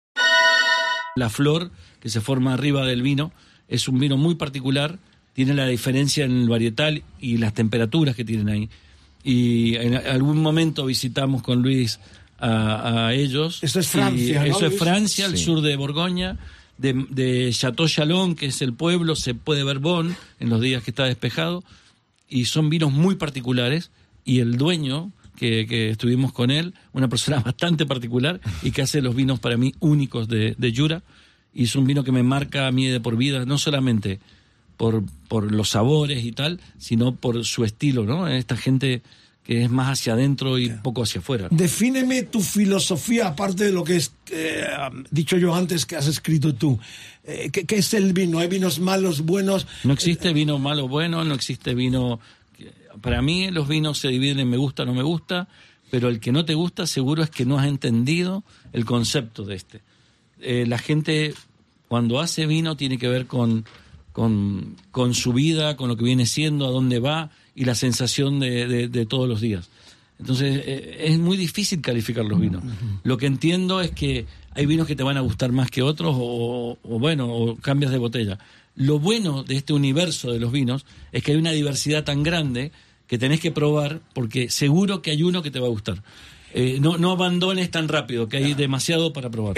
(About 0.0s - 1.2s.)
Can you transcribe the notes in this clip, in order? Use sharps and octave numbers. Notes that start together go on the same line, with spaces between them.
E5 B5 F#6 A#6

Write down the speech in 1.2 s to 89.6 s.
la flor que se forma arriba del vino. Es un vino muy particular. Tiene la diferencia en el varietal y las temperaturas que tienen ahí. Y en algún momento visitamos con Luis a, a ellos. Eso es Y Francia, ¿no, Eso es? Francia, al Sí. sur de Borgoña. De, de Chateau Chalon, que es el pueblo, se puede ver Bon en los días que está despejado. Y son vinos muy particulares. Y el dueño, que, que estuvimos con él, una persona bastante particular y que hace los vinos para mí únicos de, de Jura. Y es un vino que me marca a mí de por vida, no solamente por, por los sabores y tal, sino por su estilo, ¿no? Esta gente que es más hacia adentro y poco hacia afuera. Defíneme tu filosofía, aparte de lo que he eh, dicho yo antes que has escrito tú. Eh, ¿qué, qué es el vino? ¿Hay vinos malos, buenos? No existe vino malo bueno, no existe vino... Para mí los vinos se dividen en me gusta o no me gusta, pero el que no te gusta seguro es que no has entendido el concepto de este. Eh, la gente cuando hace vino tiene que ver con, con, con su vida, con lo que viene siendo, a dónde va y la sensación de, de- de todos los días. Entonces eh, es muy difícil calificar los vinos. Lo que entiendo es que hay vinos que te van a gustar más que otros o, o bueno, o cambias de botella. Lo bueno de este universo de los vinos es que hay una diversidad tan grande que tenés que probar porque seguro que hay uno que te va a gustar. Eh, no, no abandones tan rápido, que hay demasiado para probar.